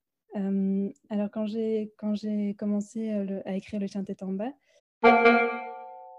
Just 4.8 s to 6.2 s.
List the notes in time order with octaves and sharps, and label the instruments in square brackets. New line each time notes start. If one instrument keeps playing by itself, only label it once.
[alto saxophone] A#3 [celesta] C5 F#5 A5
[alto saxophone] A#3